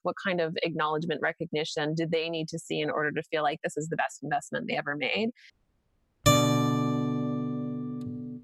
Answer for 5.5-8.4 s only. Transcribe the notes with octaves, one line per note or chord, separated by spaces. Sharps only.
B2 D3 D5